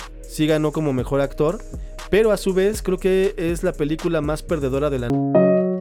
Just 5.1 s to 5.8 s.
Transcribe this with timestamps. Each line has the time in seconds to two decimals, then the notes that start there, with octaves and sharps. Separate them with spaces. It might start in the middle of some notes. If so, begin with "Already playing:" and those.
Already playing: C#3
5.35 F#3 D#5